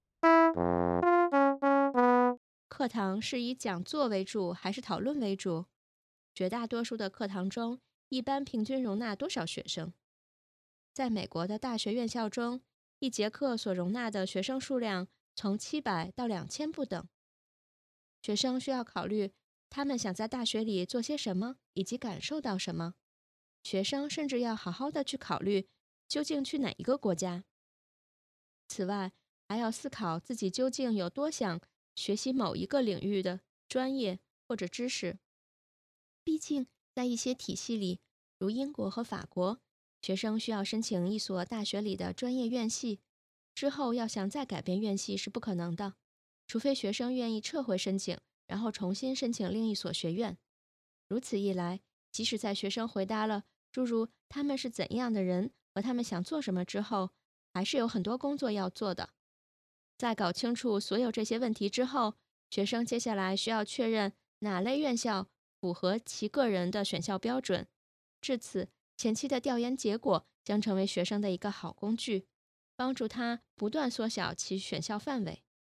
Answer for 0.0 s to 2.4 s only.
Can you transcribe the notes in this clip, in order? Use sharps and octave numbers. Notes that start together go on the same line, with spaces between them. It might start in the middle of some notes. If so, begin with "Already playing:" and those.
E4
F2
F4
C#4
C#4
B3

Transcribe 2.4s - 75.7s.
课堂是以讲座为主还是讨论为主？绝大多数的课堂中，一般平均容纳多少学生？在美国的大学院校中，一节课所容纳的学生数量从七百到两千不等。学生需要考虑他们想在大学里做些什么，以及感受到什么。学生甚至要好好的去考虑，究竟去哪一个国家。此外，还要思考自己究竟有多想学习某一个领域的专业或者知识。毕竟，在一些体系里，如英国和法国，学生需要申请一所大学里的专业院系，之后要想再改变院系是不可能的，除非学生愿意撤回申请，然后重新申请另一所学院。如此一来，即使在学生回答了诸如他们是怎样的人和他们想做什么之后，还是有很多工作要做的。在搞清楚所有这些问题之后，学生接下来需要确认哪类院校符合其个人的选校标准。至此，前期的调研结果将成为学生的一个好工具，帮助他不断缩小其选校范围，